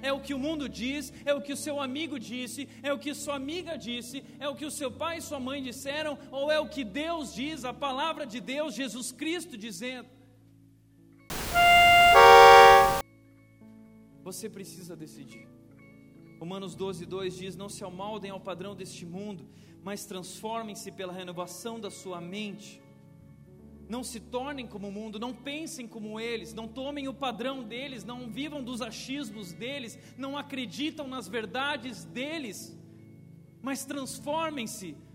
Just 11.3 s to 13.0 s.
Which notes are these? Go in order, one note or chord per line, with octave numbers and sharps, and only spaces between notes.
F5
G4 A#4 C#5